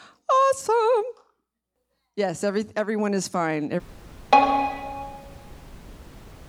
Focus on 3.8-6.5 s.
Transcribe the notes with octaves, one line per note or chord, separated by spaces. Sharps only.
C#4 G#5